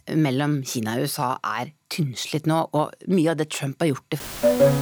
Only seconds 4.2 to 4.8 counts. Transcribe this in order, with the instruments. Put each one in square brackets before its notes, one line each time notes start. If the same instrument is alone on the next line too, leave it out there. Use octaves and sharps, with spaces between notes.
[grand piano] B3 [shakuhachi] D5
[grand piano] C#3 [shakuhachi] C#5